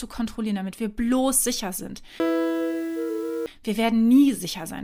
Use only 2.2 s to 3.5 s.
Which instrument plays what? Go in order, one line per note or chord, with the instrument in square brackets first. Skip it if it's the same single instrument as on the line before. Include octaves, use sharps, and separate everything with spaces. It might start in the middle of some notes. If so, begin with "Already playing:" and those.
Already playing: [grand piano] E4 [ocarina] B4
[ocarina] A#4
A4
A#4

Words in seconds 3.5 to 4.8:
Wir werden nie sicher sein.